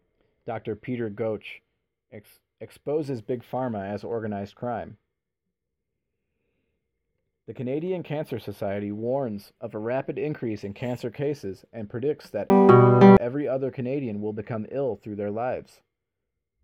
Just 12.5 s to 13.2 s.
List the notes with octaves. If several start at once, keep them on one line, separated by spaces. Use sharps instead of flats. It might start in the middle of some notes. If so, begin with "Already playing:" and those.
Already playing: G3 B3
B2
G3